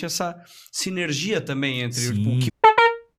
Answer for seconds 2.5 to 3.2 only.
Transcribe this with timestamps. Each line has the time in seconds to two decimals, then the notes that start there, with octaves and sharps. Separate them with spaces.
2.64 A4
2.78 A#4